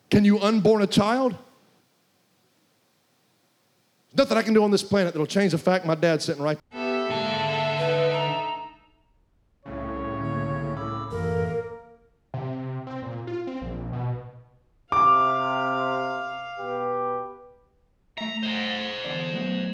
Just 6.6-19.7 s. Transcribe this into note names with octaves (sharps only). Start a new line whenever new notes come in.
B3 G4 A4 E5
G#2 D3 A#3 A5
D#4 B4
A#5
C2 A2 C#3 C#5
D3 A#3
B5 D6 E6
A1 F#2 E3 A#3 A4 A#4
C3
C4
A#2
F4
C4
A#1
B2
C3 F5 D6
B2 G4 B4
A3 E5 A#5
C5 D#5
E2 D3 D5
F#3 A3 B3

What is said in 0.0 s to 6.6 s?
Can you unborn a child? Nothing I can do on this planet that'll change the fact my dad's sitting right